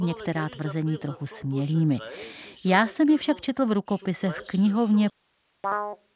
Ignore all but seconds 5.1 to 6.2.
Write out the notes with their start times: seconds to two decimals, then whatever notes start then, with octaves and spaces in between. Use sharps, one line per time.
5.64 G3
5.72 G#3